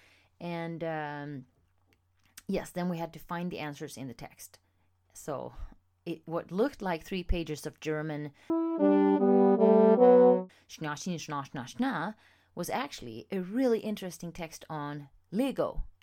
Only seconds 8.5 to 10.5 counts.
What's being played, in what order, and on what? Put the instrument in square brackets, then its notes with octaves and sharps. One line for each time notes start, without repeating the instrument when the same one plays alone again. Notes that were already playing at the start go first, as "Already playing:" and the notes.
Already playing: [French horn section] E4
[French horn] G3 [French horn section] D4
[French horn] G3 [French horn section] B3
[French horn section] G3 [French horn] A3
[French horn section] F#3 [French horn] B3